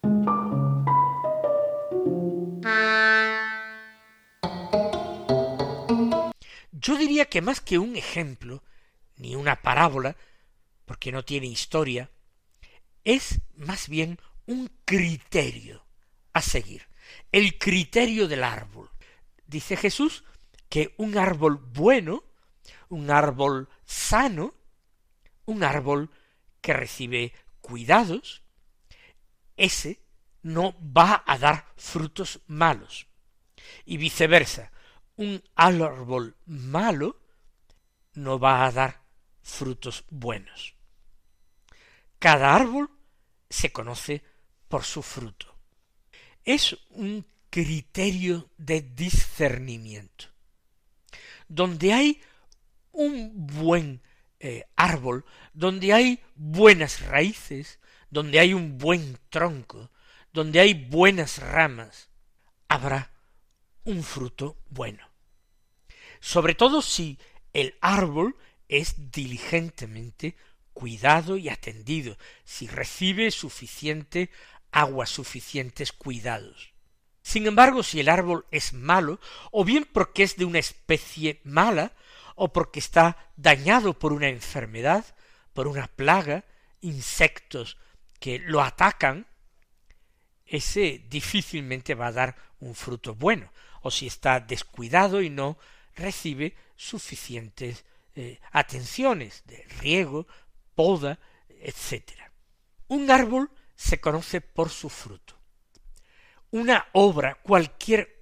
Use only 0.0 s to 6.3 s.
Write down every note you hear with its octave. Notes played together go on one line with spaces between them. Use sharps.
G#3
D6
C#3
B5
D#5
D5
F#4
F3
A3
F3
G#3
F4
C3
C#3
A#3
E4